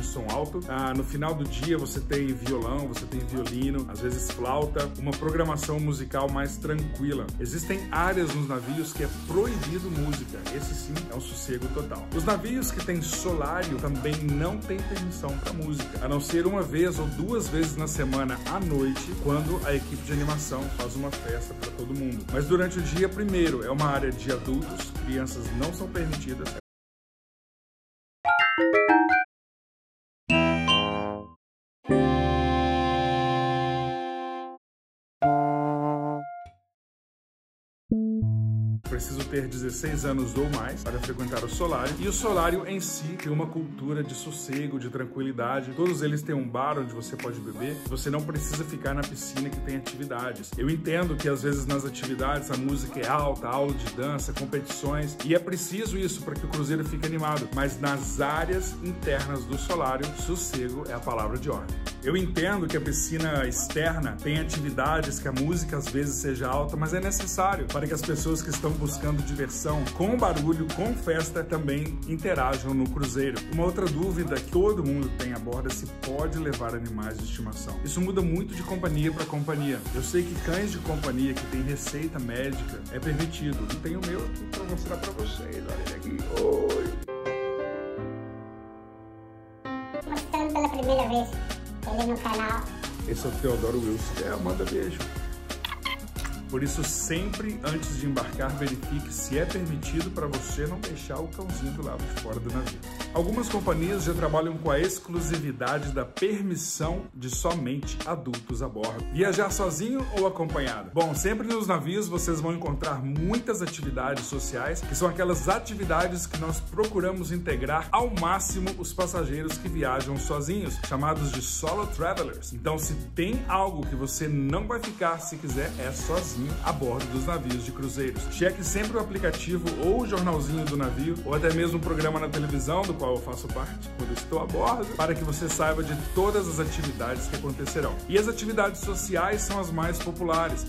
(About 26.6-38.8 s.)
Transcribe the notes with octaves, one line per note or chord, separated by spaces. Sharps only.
F5 G#5 A5 F6
E6 G6 A6 A#6 C7 F7
E4 C5 A#6
G#4 D#5 E6 B6 D7
D#4 E4 F#5 G#5 A#5 G6
F#5 F#6 G6 D7
E2 E3 B3 E4 G5 E7 F7
G#2 C6 F7 G7
D2 C3 C4 F4 D5
D3 F5
A3
A2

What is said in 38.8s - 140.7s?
preciso ter 16 anos ou mais para frequentar o solário. E o solário em si tem uma cultura de sossego, de tranquilidade. Todos eles têm um bar onde você pode beber. Você não precisa ficar na piscina que tem atividades. Eu entendo que às vezes nas atividades a música é alta, aula de dança, competições, e é preciso isso para que o cruzeiro fique animado. Mas nas áreas internas do solário, sossego é a palavra de ordem. Eu entendo que a piscina externa tem atividades que a música às vezes seja alta, mas é necessário para que as pessoas que estão buscando diversão com barulho, com festa, também interajam no cruzeiro. Uma outra dúvida que todo mundo tem a bordo é se pode levar animais de estimação. Isso muda muito de companhia para companhia. Eu sei que cães de companhia que tem receita médica é permitido. E tem o meu aqui para mostrar para vocês. Olha ele aqui. Oi! Mostrando pela primeira vez ele no canal. Esse é o Teodoro Wilson. É, manda beijo. Por isso, sempre antes de embarcar, verifique se é permitido para você não deixar o cãozinho do lado de fora do navio. Algumas companhias já trabalham com a exclusividade da permissão de somente adultos a bordo. Viajar sozinho ou acompanhado? Bom, sempre nos navios vocês vão encontrar muitas atividades sociais, que são aquelas atividades que nós procuramos integrar ao máximo os passageiros que viajam sozinhos, chamados de solo travelers. Então, se tem algo que você não vai ficar se quiser, é sozinho a bordo dos navios de cruzeiros. Cheque sempre o aplicativo ou o jornalzinho do navio, ou até mesmo o programa na televisão do qual eu faço parte quando estou a bordo, para que você saiba de todas as atividades que acontecerão. E as atividades sociais são as mais populares.